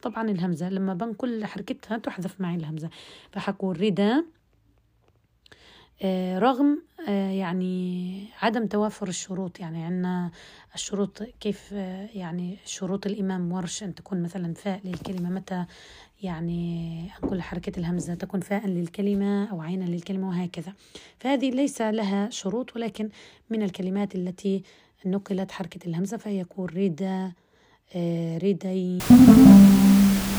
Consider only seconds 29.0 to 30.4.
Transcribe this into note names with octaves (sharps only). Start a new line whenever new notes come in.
B3
C4
A3
C4
G3